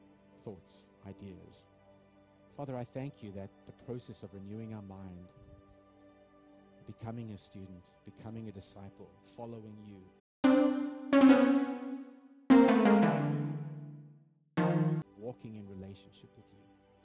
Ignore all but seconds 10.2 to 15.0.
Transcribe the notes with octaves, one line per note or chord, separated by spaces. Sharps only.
C4 D4
C#4
C4
B3 C#4
A#3 C4
A3 B3
G#3 A#3
D3 E3
D#3 F3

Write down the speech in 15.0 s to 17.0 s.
walking in relationship with you,